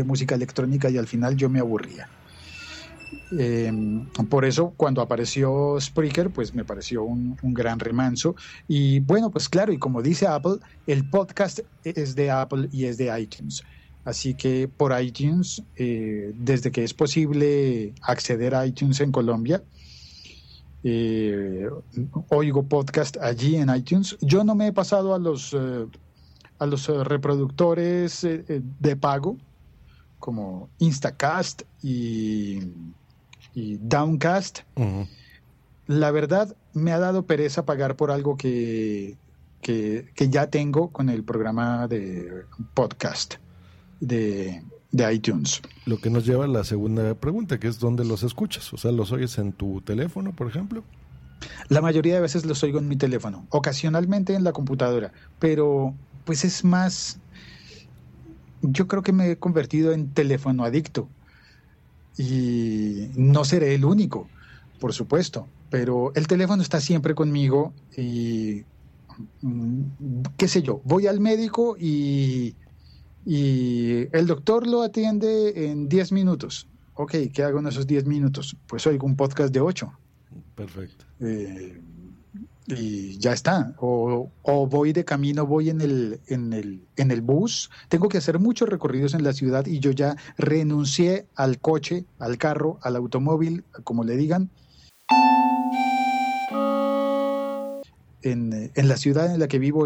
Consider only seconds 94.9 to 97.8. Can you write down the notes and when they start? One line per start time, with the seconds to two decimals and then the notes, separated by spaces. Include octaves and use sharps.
95.11 B3 C4 F#5 A5
95.73 G5
96.51 A3 C#4 D#6